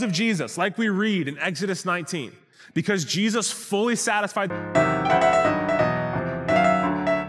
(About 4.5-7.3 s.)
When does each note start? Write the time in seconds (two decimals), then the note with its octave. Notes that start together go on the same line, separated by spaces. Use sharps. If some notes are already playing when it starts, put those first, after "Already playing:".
Already playing: G#2 F3
4.75 E2 C3 D#3 F#3 E5
5.05 G5
5.10 C#2 C#3 F3 E5 F#5
5.21 E5 F#5
5.33 E5
5.44 G2 D#3 F#3 D#5
5.69 E5
5.79 E2 B2 F#3 D#5
6.13 E2 C3 F3
6.48 F#2 D#3 F#3 E5
6.56 F5
6.64 E5
6.83 D2 D3 F#3
7.07 E5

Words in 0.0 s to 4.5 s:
of Jesus, like we read in Exodus 19, because Jesus fully satisfied